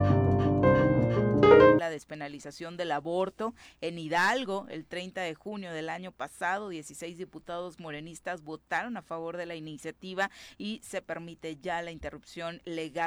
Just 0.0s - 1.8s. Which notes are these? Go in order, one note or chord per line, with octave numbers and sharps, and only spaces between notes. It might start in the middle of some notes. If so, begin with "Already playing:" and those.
Already playing: G1 D5
C3
G1
D3
C2 C5
D#3
A#2
G#3
D3
G#4
D#4 A#4
C5